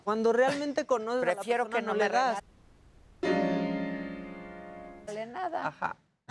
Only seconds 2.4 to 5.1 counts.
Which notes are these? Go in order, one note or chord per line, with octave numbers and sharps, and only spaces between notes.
F3 F#3 G#3 C#4 D4 F4